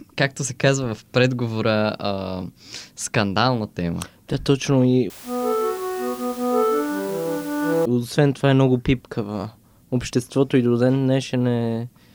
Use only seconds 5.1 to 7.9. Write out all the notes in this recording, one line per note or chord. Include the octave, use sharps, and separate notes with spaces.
B3
A4
F#4
F#4
B3
B3
B3
A4
D4
G3
E3
D4
D4
E3